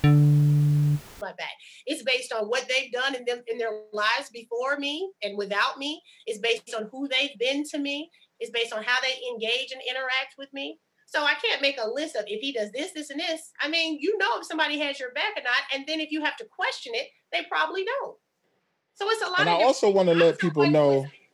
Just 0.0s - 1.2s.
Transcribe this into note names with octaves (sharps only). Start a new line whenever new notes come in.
D3